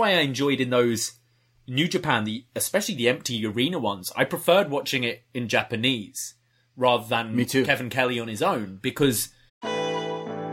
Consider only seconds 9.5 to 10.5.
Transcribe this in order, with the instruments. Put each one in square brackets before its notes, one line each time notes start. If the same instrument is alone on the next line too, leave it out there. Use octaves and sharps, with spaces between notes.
[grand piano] A2 E3 A3 D4 G4 [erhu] B4
[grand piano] A2 E3 A3 D4 G4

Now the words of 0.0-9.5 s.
why I enjoyed in those New Japan, the, especially the empty arena ones. I preferred watching it in Japanese rather than Me too. Kevin Kelly on his own because